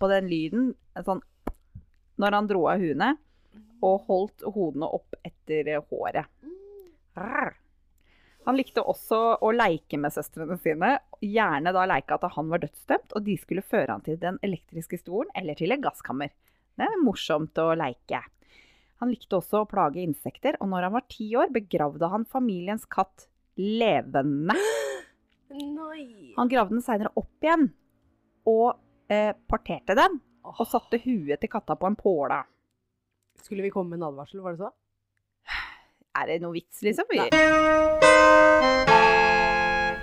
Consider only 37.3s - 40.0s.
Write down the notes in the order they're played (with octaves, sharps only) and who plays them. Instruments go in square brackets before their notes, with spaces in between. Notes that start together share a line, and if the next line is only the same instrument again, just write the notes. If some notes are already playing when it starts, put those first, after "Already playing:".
[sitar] D#4
[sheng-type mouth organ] D#4 [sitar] B4 C5
[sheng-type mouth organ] C4 C6
[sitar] F3 A3 [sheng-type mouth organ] G#5